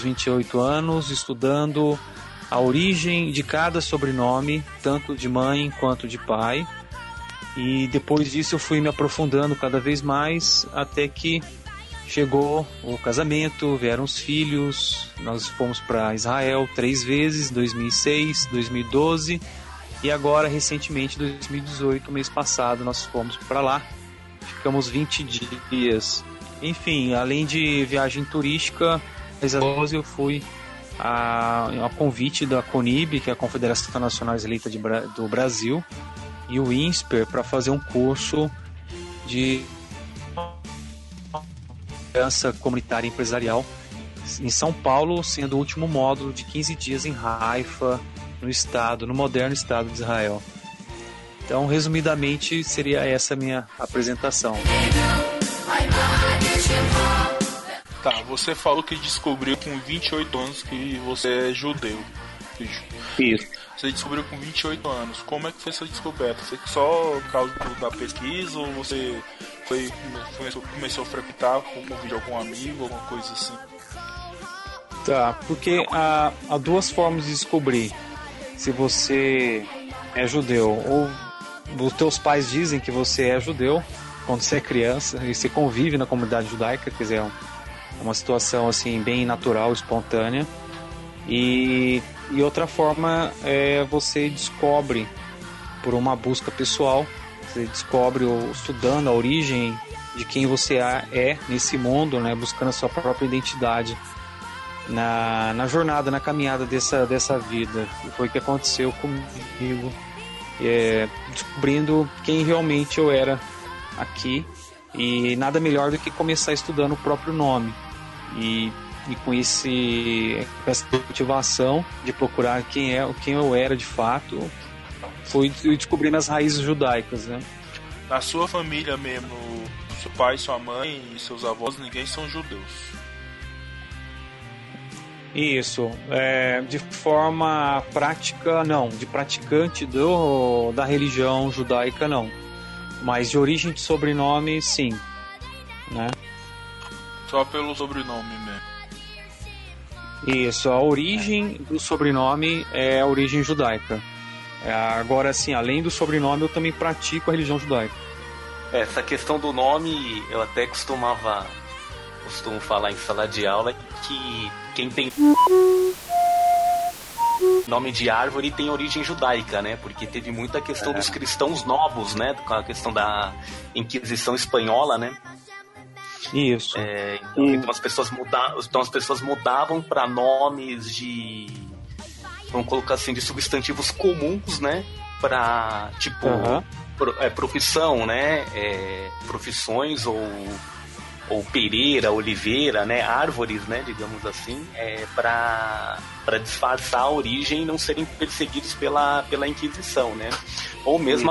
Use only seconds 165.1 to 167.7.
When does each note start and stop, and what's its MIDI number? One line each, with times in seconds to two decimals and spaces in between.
165.19 165.35 62
165.36 165.46 83
165.49 165.89 66
166.10 166.88 77
167.19 167.36 82
167.41 167.58 66